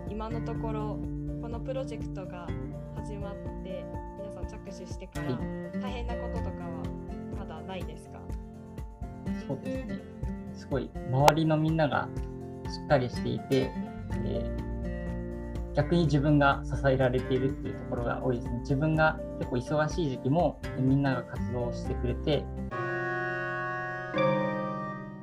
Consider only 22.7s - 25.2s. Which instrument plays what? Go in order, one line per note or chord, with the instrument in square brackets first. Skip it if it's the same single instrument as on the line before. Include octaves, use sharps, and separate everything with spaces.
[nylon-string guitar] C3 F3 F#3 [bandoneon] F#4 C#5 D#5
[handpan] D3 G3 D#4 [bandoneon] G4 D#5 [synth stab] C5 C#5 D6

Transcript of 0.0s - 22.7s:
今のところこのプロジェクトが始まって皆さん着手してからは大変なこととかはまだないですか？そうですね。すごい周りのみんながしっかりしていて、えー逆に自分が支えられているっていうところが多いですね。自分が結構忙しい時期もみんなが活動してくれて、